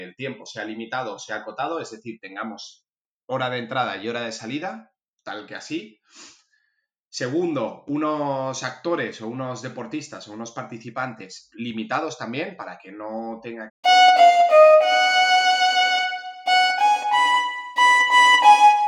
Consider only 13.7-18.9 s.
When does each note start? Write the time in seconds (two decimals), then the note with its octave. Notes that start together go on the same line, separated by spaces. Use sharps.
13.86 F#5
14.19 F5
14.51 D#5
14.84 F#5
16.48 F#5
16.80 G#5
17.14 B5
17.79 B5
18.12 B5
18.45 G#5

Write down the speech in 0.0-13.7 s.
el tiempo sea limitado, sea acotado, es decir, tengamos hora de entrada y hora de salida, tal que así. Segundo, unos actores o unos deportistas o unos participantes limitados también para que no tenga